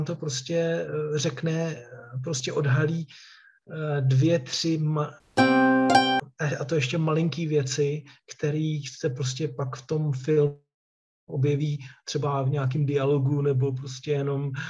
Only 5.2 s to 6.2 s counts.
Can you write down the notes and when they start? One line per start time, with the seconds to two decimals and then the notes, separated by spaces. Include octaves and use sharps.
5.37 C3 G3 C4 G5
5.90 F5
5.95 G5